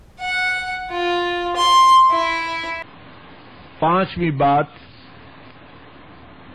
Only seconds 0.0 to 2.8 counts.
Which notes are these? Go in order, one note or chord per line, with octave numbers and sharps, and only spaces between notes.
F#5
F4
C6
E4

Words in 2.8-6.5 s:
پانچویں بات،